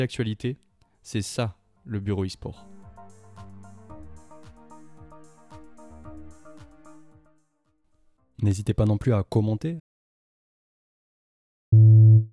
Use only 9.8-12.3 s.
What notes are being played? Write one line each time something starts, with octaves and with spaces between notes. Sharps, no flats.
A2